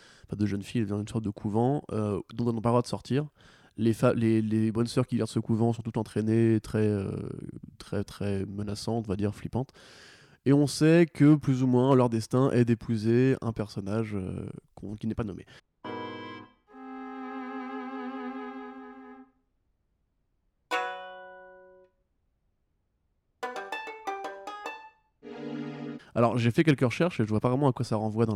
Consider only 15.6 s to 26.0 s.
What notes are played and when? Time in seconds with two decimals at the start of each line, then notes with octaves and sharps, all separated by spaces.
15.84 G#2 B2 E4 A#4 B5 C6
16.72 C4 G#4
20.71 F#3 F#4 B4
23.43 B3
23.56 G3
23.72 A5
23.87 A4
24.07 G4
24.24 G3
24.47 G#4
24.66 A5
25.21 D3 A#3 B3 D4 G#4 A#4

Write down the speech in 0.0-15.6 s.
enfin, de jeunes filles élevées dans une sorte de couvent, euh, dont on n'a pas le droit de sortir. Les, bonnes sœurs qui gardent ce couvent sont toutes entraînées, très, euh, très, très menaçantes, on va dire, flippantes. Et on sait que plus ou moins leur destin est d'épouser un personnage euh, qui n'est pas nommé.